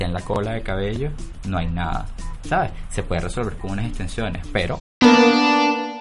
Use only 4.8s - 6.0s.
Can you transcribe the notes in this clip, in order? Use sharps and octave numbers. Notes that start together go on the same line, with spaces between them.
A#3 B3 D4